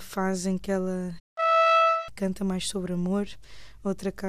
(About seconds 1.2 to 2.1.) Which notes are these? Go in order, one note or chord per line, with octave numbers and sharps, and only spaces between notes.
E5